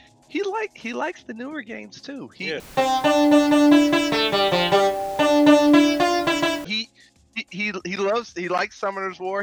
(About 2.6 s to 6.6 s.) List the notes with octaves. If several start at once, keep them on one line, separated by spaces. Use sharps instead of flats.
C4
D4
D4
D4
E4
E4
A3
G3
F3
G3
D4
D4
E4
F4
E4
E4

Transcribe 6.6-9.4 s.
he. He, he, he loves he likes Summoner's War.